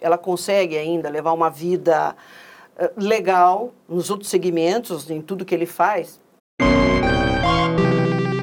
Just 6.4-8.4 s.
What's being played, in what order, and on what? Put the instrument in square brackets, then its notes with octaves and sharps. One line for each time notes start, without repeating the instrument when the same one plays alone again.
[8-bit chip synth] G#1 C6 C7 [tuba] F#2 [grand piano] B2 C#4
[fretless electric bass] D1 [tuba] C2 [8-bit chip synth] G5 G6
[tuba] E3 [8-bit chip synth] F5 C6 C#6
[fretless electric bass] C3 F#3 [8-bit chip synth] G4